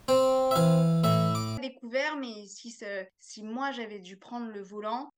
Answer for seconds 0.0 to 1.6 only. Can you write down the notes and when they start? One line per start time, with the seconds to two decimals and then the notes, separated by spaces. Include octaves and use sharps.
0.08 C4 G5
0.51 E5
0.56 E3 F5
1.04 A2 E5
1.35 D6